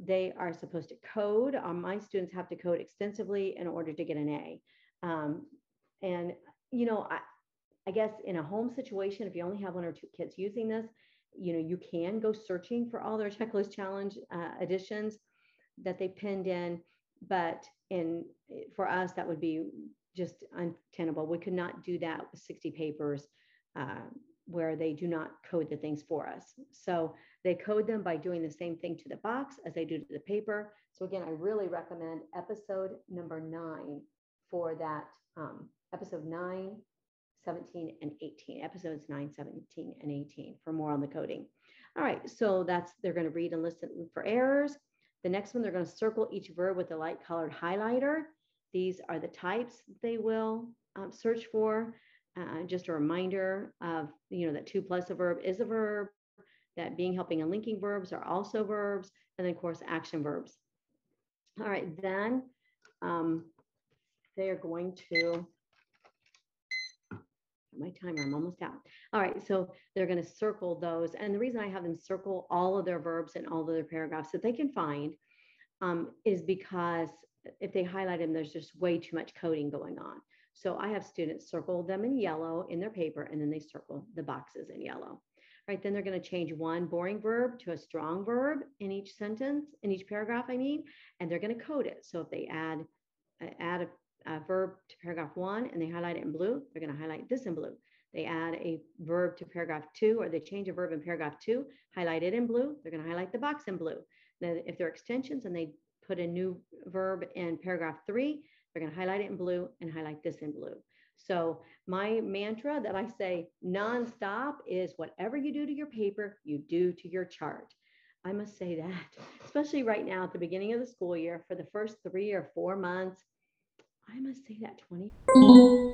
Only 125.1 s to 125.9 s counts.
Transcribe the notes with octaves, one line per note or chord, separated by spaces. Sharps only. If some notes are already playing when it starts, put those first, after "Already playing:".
C5
C4
G#3
B3
B4